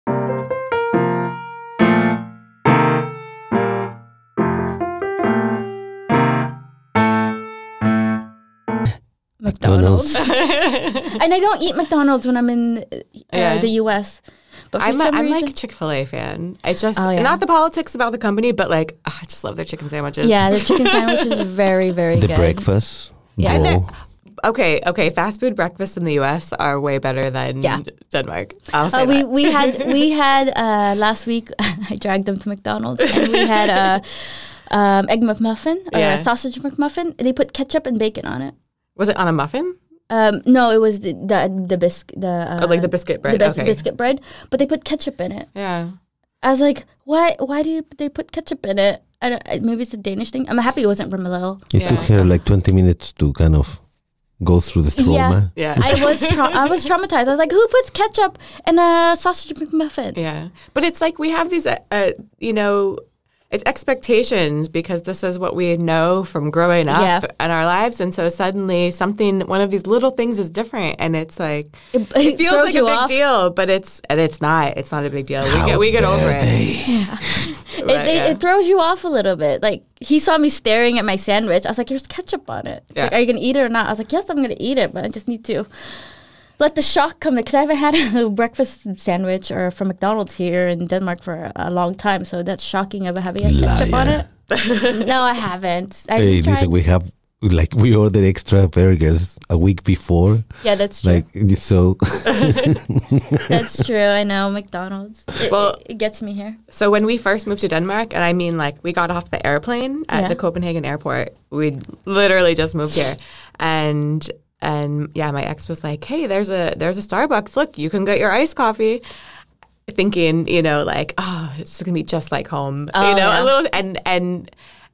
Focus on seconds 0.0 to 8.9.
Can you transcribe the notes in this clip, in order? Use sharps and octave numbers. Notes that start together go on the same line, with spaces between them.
C3 G3 A#3 D5
C5
C5
A#4
C3 F3 A#3
A#2 F3 A3
C3 D#3 A#3 A4
A#2 G3 A#3
F2 C3 F3 A3 G4
G4
F4
G4
F4
A#2 A3 G4
C3 D#3 A#3
A2 A3 A4
A2 A3
A#2 A3 A4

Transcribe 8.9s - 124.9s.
McDonald's. McDonald's. and I don't eat McDonald's when I'm in uh, Yeah. the U.S. But for I'm, a, some I'm reason, like a Chick Fil A fan. It's just Oh, yeah. not the politics about the company, but like ah, I just love their chicken sandwiches. yeah, their chicken sandwich is very, very the good. The breakfast. Yeah. And bro. they're- Okay, okay. Fast food breakfasts in the U.S. are way better than Yeah. Denmark. I'll say Uh, we that. we had we had uh, last week. I dragged them to McDonald's, and we had a um, egg McMuffin or Yeah. a sausage McMuffin. They put ketchup and bacon on it. Was it on a muffin? Um, no, it was the the the biscuit the uh, Oh, like the biscuit bread. the bis- okay. biscuit bread, but they put ketchup in it. Yeah. I was like, why why do you, they put ketchup in it? I don't, maybe it's a Danish thing. I'm happy it wasn't remoulade. It Yeah. took her like 20 minutes to kind of go through the trauma. Yeah. I was tra- I was traumatized. I was like, who puts ketchup in a sausage McMuffin? Yeah. But it's like we have these, uh, uh, you know, it's expectations because this is what we know from growing up Yeah. in our lives. And so suddenly something, one of these little things is different. And it's like, It, it feels like a big off. deal, but it's, and it's not. It's not a big deal. We How get, we get over dare it. they? it, But, it, yeah. it throws you off a little bit. Like he saw me staring at my sandwich. I was like, "There's ketchup on it. Yeah. like, Are you gonna eat it or not?" I was like, "Yes, I'm gonna eat it, but I just need to let the shock come because I haven't had a breakfast sandwich or from McDonald's here in Denmark for a, a long time. So that's shocking of having a ketchup on it. no, I haven't. I Hey, tried. listen, we have like we ordered extra burgers a week before. yeah, that's true. Like so, that's true. I know McDonald's. It, Well- it, it gets me here. So when we first moved to Denmark, and I mean like we got off the airplane at Yeah. the Copenhagen airport, we literally just moved here, and and yeah, my ex was like, "Hey, there's a there's a Starbucks. Look, you can get your iced coffee." Thinking, you know, like, oh, it's gonna be just like home, you Oh, know, yeah. a little, and and